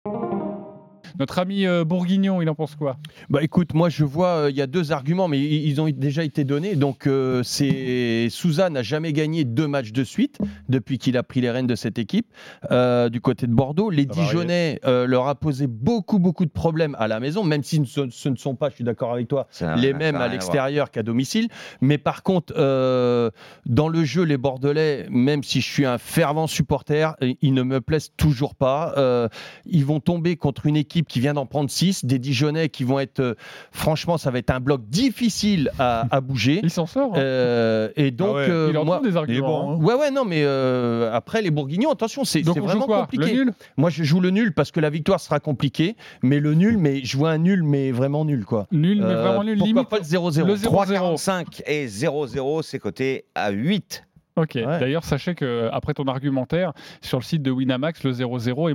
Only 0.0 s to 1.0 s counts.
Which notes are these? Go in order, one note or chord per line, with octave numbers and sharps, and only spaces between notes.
G#3
A#3
F4
G3
D#4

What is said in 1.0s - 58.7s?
Notre ami euh, Bourguignon, il en pense quoi? Bah écoute, moi je vois, euh, il y a deux arguments, mais ils ont déjà été donnés. Donc euh, c'est n'a jamais gagné deux matchs de suite depuis qu'il a pris les rênes de cette équipe euh, du côté de Bordeaux. Les Ça va Dijonais euh, leur a posé beaucoup beaucoup de problèmes à la maison, même si ce, ne sont pas, je suis d'accord avec toi, les mêmes à l'extérieur qu'à domicile. Mais par contre, euh, dans le jeu, les Bordelais, même si je suis un fervent supporter, euh, ils ne me plaisent toujours pas. Euh, ils vont tomber contre une équipe qui vient d'en prendre 6, des Dijonais qui vont être, euh, franchement, ça va être un bloc difficile à, à bouger. Il s'en sort. hein Euh, et donc, Ah ouais, euh, il en moi, trouve des arguments. bon. hein. hein. Ouais, ouais, non, mais euh, après, les Bourguignons, attention, c'est vraiment quoi compliqué. Le nul Moi, je joue le nul parce que la victoire sera compliquée, mais le nul, mais je vois un nul, mais vraiment nul, quoi. Nul, mais vraiment nul. Pourquoi Limite. pas le 0-0 Le 0-0. 3,45 et 0-0, c'est coté à 8. Ok. Ouais. D'ailleurs, sachez que euh, après ton argumentaire, sur le site de Winamax, le 0-0 est